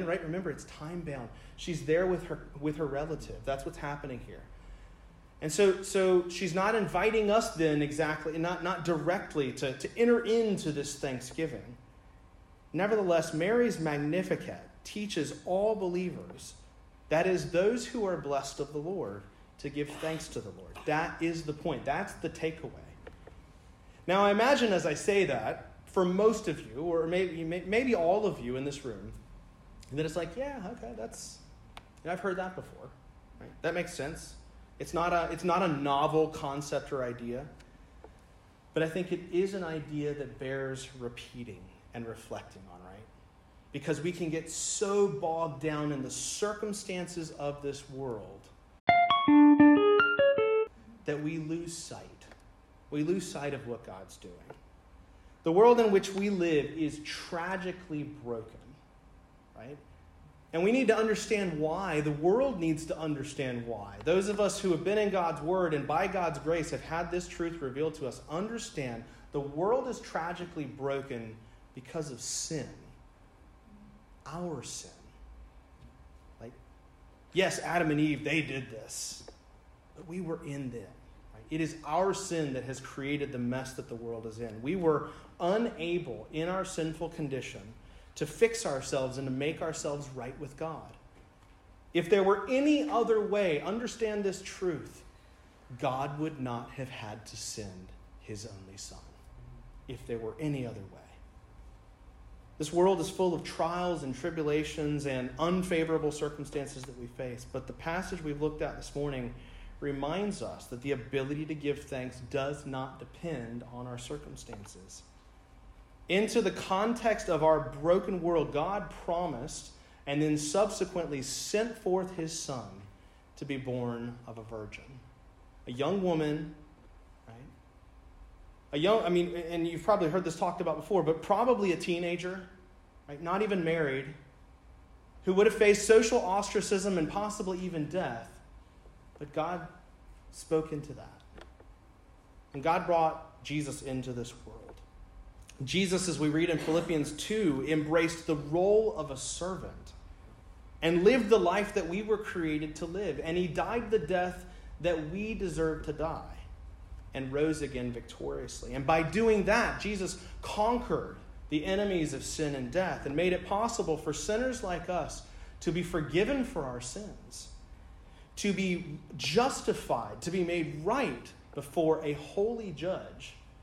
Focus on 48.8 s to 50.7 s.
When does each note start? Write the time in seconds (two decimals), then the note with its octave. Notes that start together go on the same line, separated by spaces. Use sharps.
48.89 F5
49.10 C#6
49.28 D4
49.60 D4
49.77 G#4
50.00 F6
50.19 C#5
50.38 A4